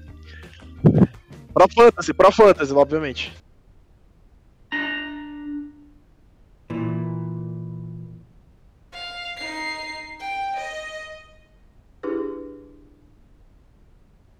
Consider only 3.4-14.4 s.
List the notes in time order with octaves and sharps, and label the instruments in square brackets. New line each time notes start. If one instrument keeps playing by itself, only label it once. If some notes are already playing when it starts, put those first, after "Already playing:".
[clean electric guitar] D4 A#5
[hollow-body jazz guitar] A#2 E3
[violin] F5
D#4 C7
G5
D#5
[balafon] D4 E4 G4 G#4 B4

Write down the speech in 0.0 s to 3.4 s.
pra fantasy, pra fantasy, obviamente.